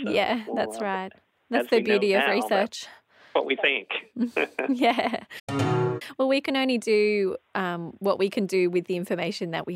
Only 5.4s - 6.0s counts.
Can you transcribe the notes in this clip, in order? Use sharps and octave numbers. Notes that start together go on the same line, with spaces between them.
C#3
B2 D#3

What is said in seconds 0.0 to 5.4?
So yeah, we'll, that's uh, right. That's the beauty of now, research. What we think. yeah.